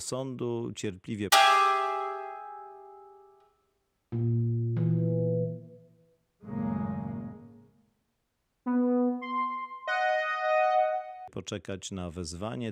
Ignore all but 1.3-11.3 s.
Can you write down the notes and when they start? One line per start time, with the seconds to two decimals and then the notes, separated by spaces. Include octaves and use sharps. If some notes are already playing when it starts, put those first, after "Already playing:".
1.32 G4 G#4 E5
4.12 A#2
4.77 E3
6.44 G#1 F#2 A2 C#3 G#3 A#3
8.66 B3
9.21 C6
9.87 D#5 F#5